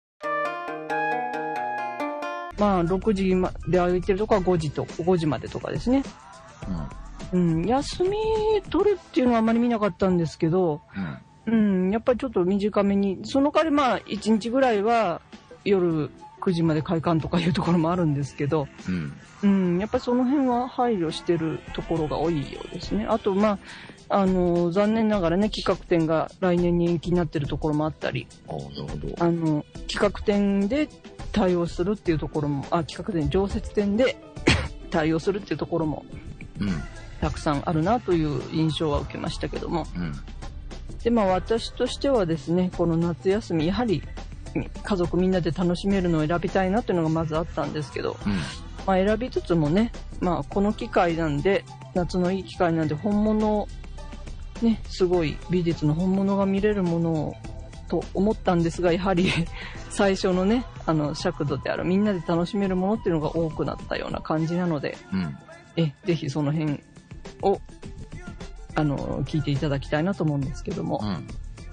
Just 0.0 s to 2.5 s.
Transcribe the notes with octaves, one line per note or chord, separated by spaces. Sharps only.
D#3 D5
F4
D#3
D#3 G#5
B3
G#5
D#3
B2
F4
D4
F4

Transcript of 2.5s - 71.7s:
まあ、6時まで空いてるとこは5時と、5時までとかですね。うん。休み取るっていうのはあまり見なかったんですけど、うん、やっぱりちょっと短めに、その代わりまあ、1日ぐらいは 夜 9時まで開館とかいうところもあるんですけど、うん。うん、やっぱりその辺は配慮してるところが多いようですね。あと、まあ、あの、残念ながらね、企画展が来年に延期になってるところもあったり、ああ、なるほど。あの、企画展で対応するっていうところも、あ、企画で常設展で対応するっていうところもうん。たくさんあるなという印象は受けましたけども。うん。で、まあ私としてはですね、この夏休み、やはり家族みんなで楽しめるのを選びたいなというのがまずあったんですけど、うん。まあ選びつつもね、まあこの機会なんで、夏のいい機会なんで本物を、ね、すごい美術の本物が見れるものを、と思ったんですが、やはり最初のね、あの尺度であるみんなで楽しめるものっていうのが多くなったような感じなので、うん。え、ぜひその辺を、あの、聞いていただきたいなと思うんですけども。うん。